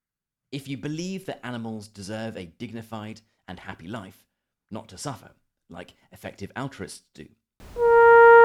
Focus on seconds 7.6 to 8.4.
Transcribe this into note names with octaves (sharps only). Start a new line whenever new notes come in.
A#4